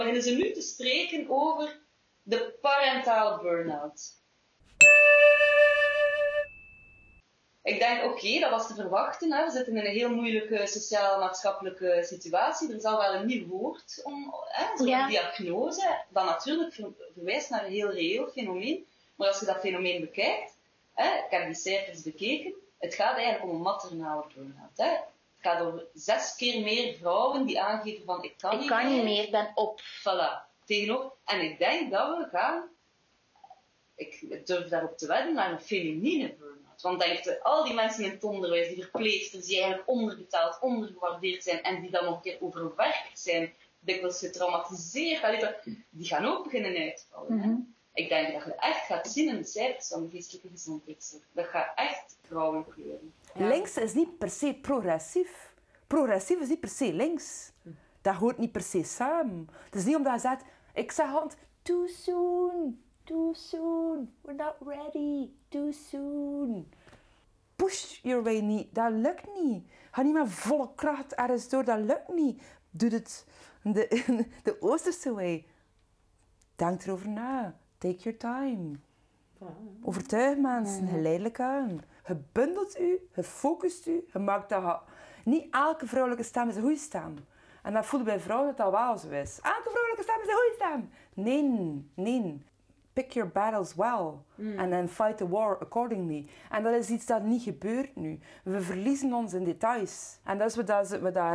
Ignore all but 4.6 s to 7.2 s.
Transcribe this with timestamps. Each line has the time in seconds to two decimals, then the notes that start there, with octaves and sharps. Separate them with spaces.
4.81 D5 E7